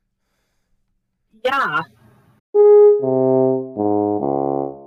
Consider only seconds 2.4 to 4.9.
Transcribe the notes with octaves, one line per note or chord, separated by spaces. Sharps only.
G#4
C3
G#2
C#2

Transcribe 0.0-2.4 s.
Yeah.